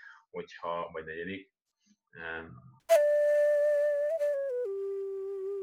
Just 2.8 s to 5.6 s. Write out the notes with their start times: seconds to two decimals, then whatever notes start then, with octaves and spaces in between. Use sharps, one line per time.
2.90 E5
2.96 D5
4.10 E5
4.19 D5
4.34 C#5
4.50 B4
4.65 G4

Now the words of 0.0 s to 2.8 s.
hogyha, vagy negyedik.